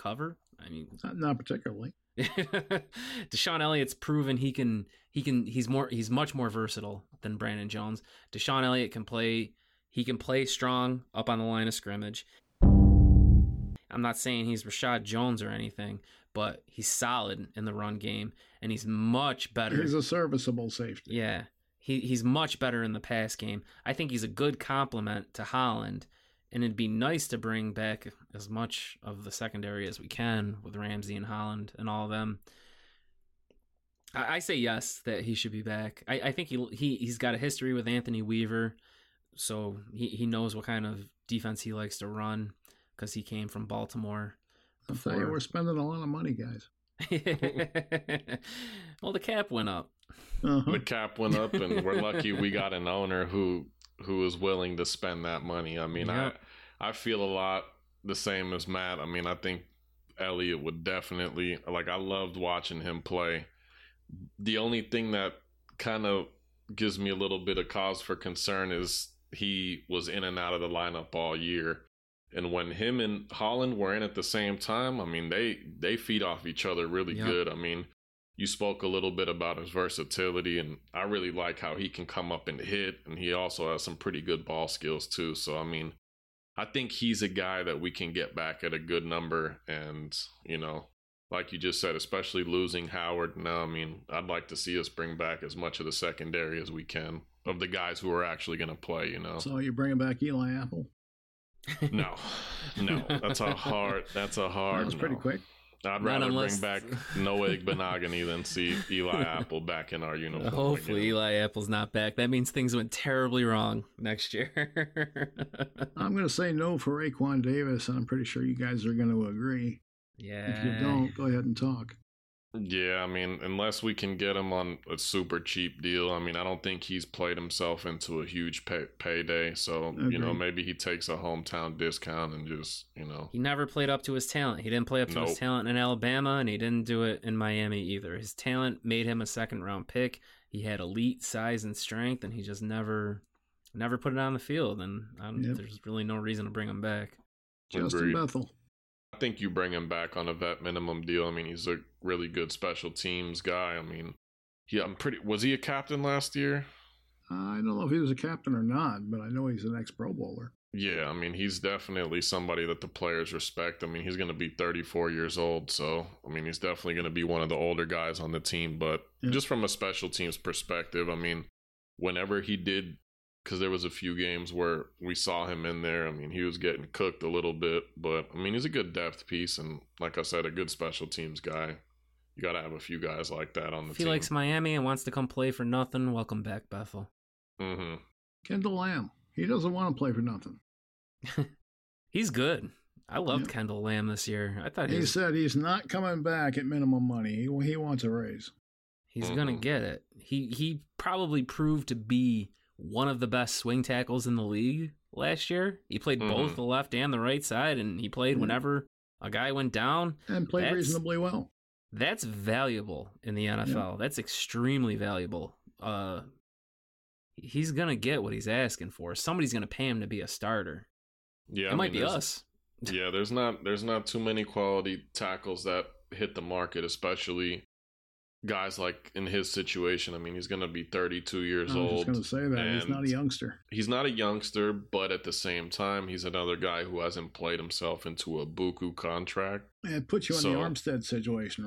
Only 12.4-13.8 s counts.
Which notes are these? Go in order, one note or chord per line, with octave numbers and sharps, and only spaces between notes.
D#1 B1 G2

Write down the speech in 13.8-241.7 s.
I'm not saying he's Reshad Jones or anything, but he's solid in the run game and he's much better. He's a serviceable safety. Yeah. He he's much better in the pass game. I think he's a good complement to Holland And it'd be nice to bring back as much of the secondary as we can with Ramsey and Holland and all of them. I, I say yes that he should be back. I, I think he he he's got a history with Anthony Weaver, so he, he knows what kind of defense he likes to run because he came from Baltimore. I'll you, we're spending a lot of money, guys. well, the cap went up. Uh-huh. The cap went up, and we're lucky we got an owner who who is willing to spend that money. I mean, Yep. I I feel a lot the same as Matt. I mean, I think Elliott would definitely like. I loved watching him play. The only thing that kind of gives me a little bit of cause for concern is he was in and out of the lineup all year. And when him and Holland were in at the same time, I mean they they feed off each other really Yep. good. I mean, you spoke a little bit about his versatility, and I really like how he can come up and hit, and he also has some pretty good ball skills too. So I mean, I think he's a guy that we can get back at a good number, and you know, like you just said, especially losing Howard now. I mean, I'd like to see us bring back as much of the secondary as we can of the guys who are actually going to play. You know, So you're bringing back Eli Apple. no, no, that's a hard. That's a hard. That was pretty quick. I'd Not rather unless- bring back Noah Igbinoghene than see Eli Apple back in our uniform. Hopefully, again. Eli Apple's not back. That means things went terribly wrong next year. I'm going to say no for Raekwon Davis, and I'm pretty sure you guys are going to agree. Yeah. If you don't, go ahead and talk. Yeah, I mean, unless we can get him on a super cheap deal, I mean, I don't think he's played himself into a huge pay- payday. So, you know, maybe he takes a hometown discount and just, you know, He never played up to his talent. He didn't play up to his talent in Alabama, and he didn't do it in Miami either. His talent made him a second round pick. He had elite size and strength, and he just never, never put it on the field. And I don't, Yep. there's really no reason to bring him back. Justin Agreed. Bethel. I think you bring him back on a vet minimum deal. I mean, he's a really good special teams guy. I mean, yeah, I'm pretty. Was he a captain last year? I don't know if he was a captain or not, but I know he's an ex Pro Bowler. Yeah, I mean, he's definitely somebody that the players respect. I mean, he's going to be 34 years old. So, I mean, he's definitely going to be one of the older guys on the team. But Yeah. just from a special teams perspective, I mean, whenever he did, because there was a few games where we saw him in there, I mean, he was getting cooked a little bit. But, I mean, he's a good depth piece. And like I said, a good special teams guy. You got to have a few guys like that on the If he team. likes Miami and wants to come play for nothing, welcome back, Bethel. Mm-hmm. Kendall Lamm. He doesn't want to play for nothing. He's good. I loved Yeah. Kendall Lamm this year. I thought he He was, said he's not coming back at minimum money. He, he wants a raise. he's Mhm. gonna get it. He he probably proved to be one of the best swing tackles in the league last year. He played both Mhm. the left and the right side, and he played Mhm. whenever a guy went down. And played That's- reasonably well. That's valuable in the NFL. That's extremely valuable. Uh, he's gonna get what he's asking for. Somebody's gonna pay him to be a starter. Yeah, it I might mean, be us. yeah, there's not there's not too many quality tackles that hit the market, especially guys like in his situation. I mean, he's going to be 32 years I was just old. going to say that. He's not a youngster. He's not a youngster, but at the same time, he's another guy who hasn't played himself into a buku contract. It puts you in So- the Armstead situation,